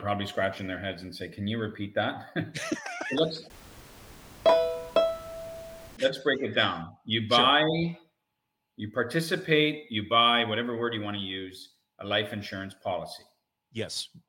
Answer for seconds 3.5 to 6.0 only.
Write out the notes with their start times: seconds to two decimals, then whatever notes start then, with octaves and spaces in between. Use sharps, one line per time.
4.46 B4 E5
4.96 E5